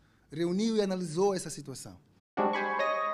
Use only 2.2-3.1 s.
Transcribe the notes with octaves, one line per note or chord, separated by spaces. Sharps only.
G3 G#3 C4 D4 F#4
C5 G#5 B5 C#6
C#5 D#5 D#6 A#6